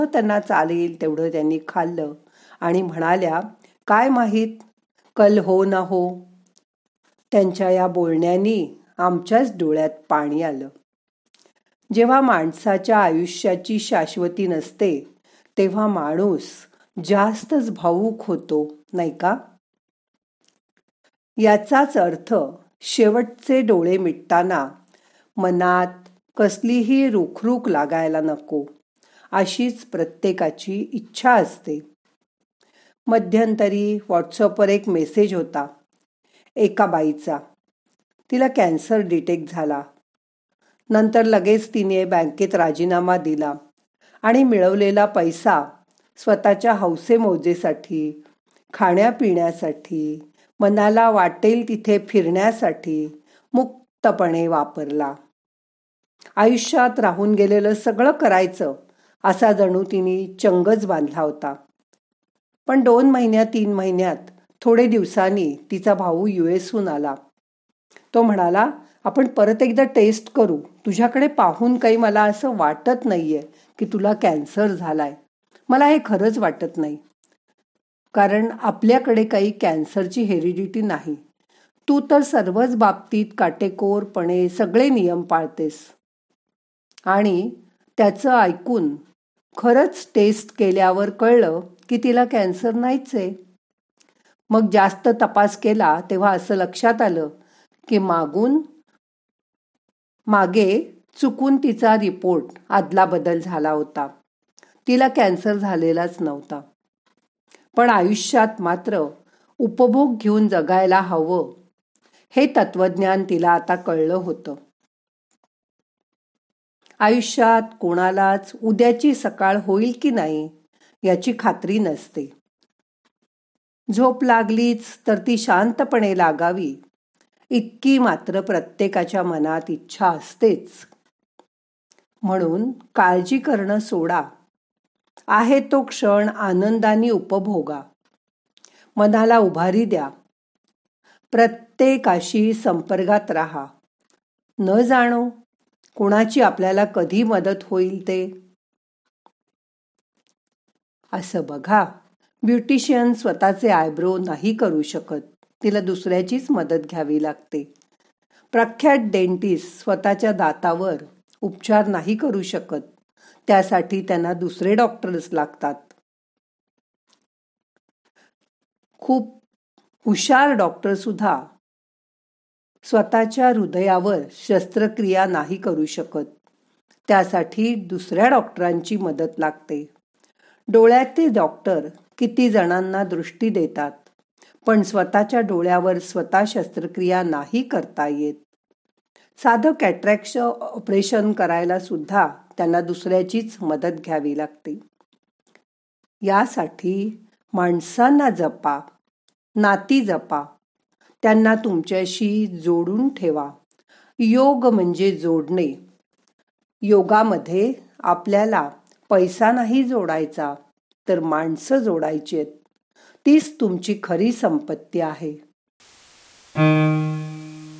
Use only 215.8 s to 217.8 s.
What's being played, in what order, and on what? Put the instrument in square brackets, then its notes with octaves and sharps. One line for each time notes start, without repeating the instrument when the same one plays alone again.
[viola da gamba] D#3